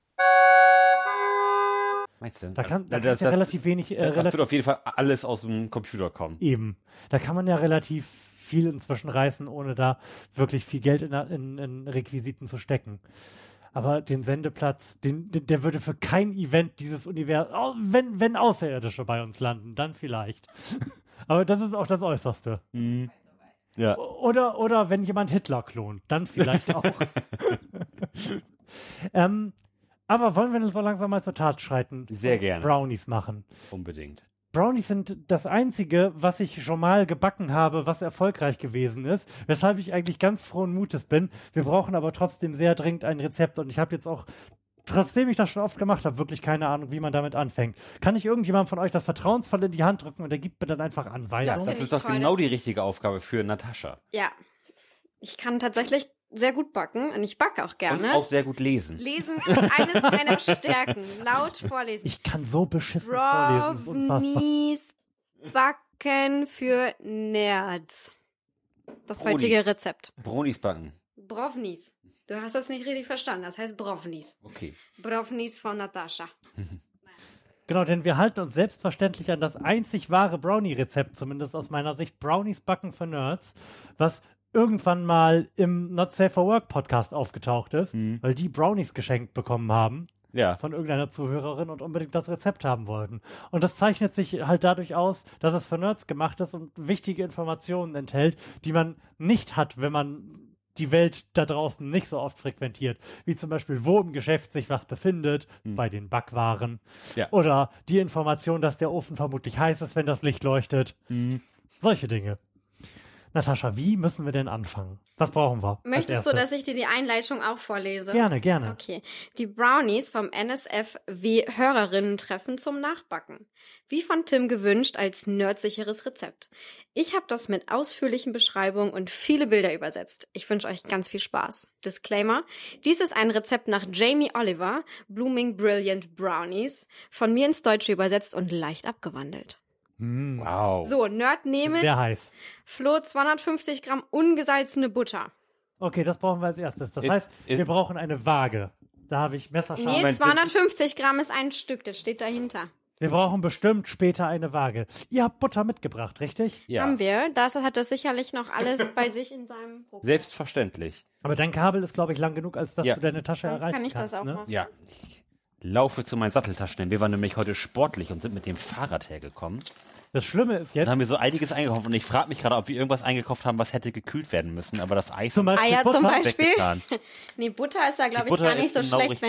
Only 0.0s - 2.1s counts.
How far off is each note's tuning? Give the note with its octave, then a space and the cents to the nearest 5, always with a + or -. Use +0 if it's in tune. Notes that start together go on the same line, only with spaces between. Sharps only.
C#5 +0 F#5 +10
G#4 -45 B4 +45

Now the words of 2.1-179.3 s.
Meinst du? Da kann, da das, ja das, relativ wenig, äh, das wird relativ auf jeden Fall alles aus dem Computer kommen. eben. Da kann man ja relativ viel inzwischen reißen, ohne da wirklich viel Geld in, in, in Requisiten zu stecken. Aber den Sendeplatz, den, den, der würde für kein Event dieses Universum, oh, wenn, wenn Außerirdische bei uns landen, dann vielleicht. Aber das ist auch das Äußerste. Ja. Oder, oder wenn jemand Hitler klont, dann vielleicht auch. ähm, aber wollen wir so langsam mal zur Tat schreiten? Sehr und gerne. Brownies machen. Unbedingt. Brownies sind das einzige, was ich schon mal gebacken habe, was erfolgreich gewesen ist, weshalb ich eigentlich ganz frohen Mutes bin. Wir brauchen aber trotzdem sehr dringend ein Rezept und ich habe jetzt auch, trotzdem ich das schon oft gemacht habe, wirklich keine Ahnung, wie man damit anfängt. Kann ich irgendjemand von euch das vertrauensvoll in die Hand drücken und der gibt mir dann einfach Ja, Anweisungen? das finde ist doch genau das die richtige Aufgabe für Natascha. Ja. Ich kann tatsächlich sehr gut backen und ich backe auch Und gerne. auch sehr gut lesen. Lesen ist eines meiner Stärken. Laut vorlesen. Ich kann so beschissen vorlesen. Brownies backen für Nerds. Das Brownies. heutige Rezept. Bronis backen. Brownies. Du hast das nicht richtig verstanden. Das heißt Brownies. Okay. Brownies von Natascha. Genau, denn wir halten uns selbstverständlich an das einzig wahre Brownie-Rezept, zumindest aus meiner Sicht, Brownies backen für Nerds, was irgendwann mal im Not Safe for Work Podcast aufgetaucht ist, weil die Brownies geschenkt bekommen haben Ja. von irgendeiner Zuhörerin und unbedingt das Rezept haben wollten. Und das zeichnet sich halt dadurch aus, dass es für Nerds gemacht ist und wichtige Informationen enthält, die man nicht hat, wenn man die Welt da draußen nicht so oft frequentiert, wie zum Beispiel, wo im Geschäft sich was befindet, bei den Backwaren, Ja. oder die Information, dass der Ofen vermutlich heiß ist, wenn das Licht leuchtet. Solche Dinge. Natascha, wie müssen wir denn anfangen? Was brauchen wir? Möchtest du, dass ich dir die Einleitung auch vorlese? Gerne, gerne. Okay. Die Brownies vom NSFW Hörerinnen-Treffen zum Nachbacken. Wie von Tim gewünscht als nerdsicheres Rezept. Ich habe das mit ausführlichen Beschreibungen und viele Bilder übersetzt. Ich wünsche euch ganz viel Spaß. Disclaimer. Dies ist ein Rezept nach Jamie Oliver, Blooming Brilliant Brownies, von mir ins Deutsche übersetzt und leicht abgewandelt. Wow. So, Nerd nehmen. Sehr heiß. Flo 250 Gramm ungesalzene Butter. Okay, das brauchen wir als erstes. Das Ist- heißt, wir ist- brauchen eine Waage. Da habe ich messerscharf. Nee, Moment, 250 Gramm ist ein Stück, das steht dahinter. Wir brauchen bestimmt später eine Waage. Ihr habt Butter mitgebracht, richtig? Ja. Haben wir. Das hat das sicherlich noch alles bei sich in seinem Programm. Selbstverständlich. Aber dein Kabel ist, glaube ich, lang genug, als dass Ja. du deine Tasche Sonst erreichen kann ich kannst. das auch ne? machen. Ja. Laufe zu meinen Satteltaschen, denn wir waren nämlich heute sportlich und sind mit dem Fahrrad hergekommen. Das Schlimme ist Dann jetzt, haben wir so einiges eingekauft und ich frage mich gerade, ob wir irgendwas eingekauft haben, was hätte gekühlt werden müssen, aber das Eis zum Beispiel Eier Butter. zum Beispiel. weggetan. Nee, Butter ist da, glaube ich, gar nicht so genau schlecht, richtig.